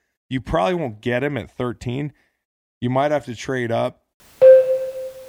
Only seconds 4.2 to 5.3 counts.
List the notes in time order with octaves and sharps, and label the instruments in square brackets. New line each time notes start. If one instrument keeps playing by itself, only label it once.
[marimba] C5